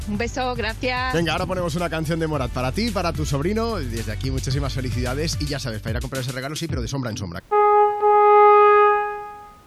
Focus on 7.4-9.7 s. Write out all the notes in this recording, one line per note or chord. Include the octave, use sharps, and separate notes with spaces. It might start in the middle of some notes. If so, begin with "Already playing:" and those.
G#4
G#4